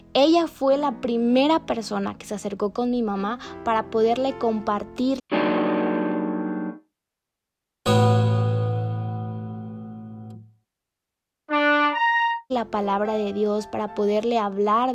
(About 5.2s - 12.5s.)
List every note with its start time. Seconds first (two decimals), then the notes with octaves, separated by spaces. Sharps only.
5.32 F#3 G3 A#3 D4 D#4 G#4
7.86 A1 B2 B3 C#5
11.50 D4
11.94 A#5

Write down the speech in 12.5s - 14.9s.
la palabra de Dios, para poderle hablar